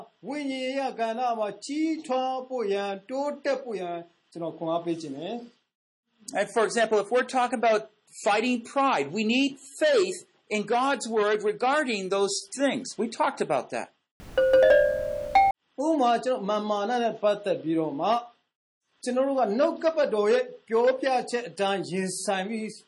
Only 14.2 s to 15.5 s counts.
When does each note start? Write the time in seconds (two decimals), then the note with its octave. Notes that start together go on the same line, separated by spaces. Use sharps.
14.38 C5
14.53 C5
14.63 D#5
14.70 D5
15.35 G5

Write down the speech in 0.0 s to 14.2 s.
ဝိညာဉ်ရေးကဏ္ဍမှာကြီးထွားဖို့ရန်တိုးတက်ဖို့ရန်ကျွန်တော်ခွန်အားပေးခြင်းနဲ့ And for example, if we're talking about fighting pride, we need faith in God's word regarding those things. We talked about that.